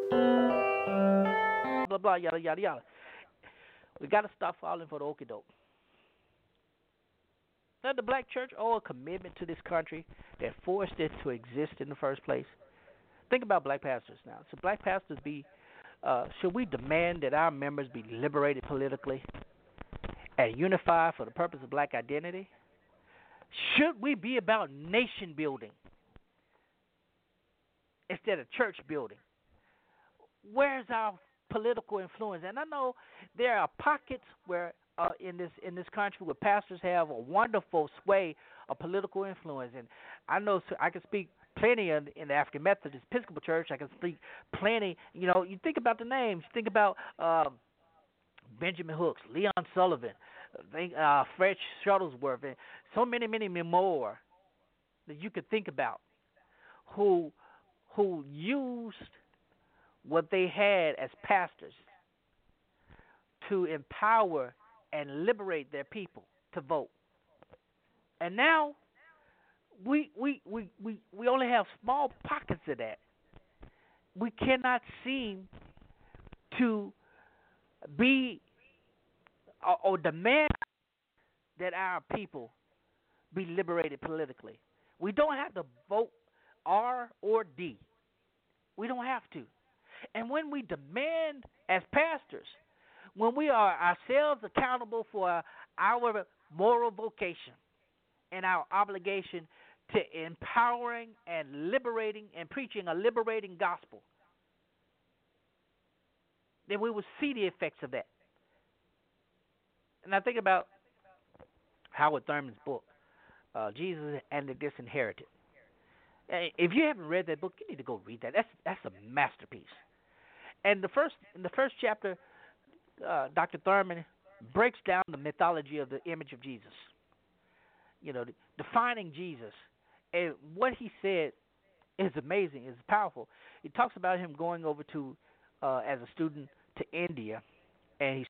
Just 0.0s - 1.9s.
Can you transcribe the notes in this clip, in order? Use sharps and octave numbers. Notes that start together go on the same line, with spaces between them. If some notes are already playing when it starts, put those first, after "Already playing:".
Already playing: G4 B4
B3 A4 C5
E5
G4 B4 D#5
G3
A4
C4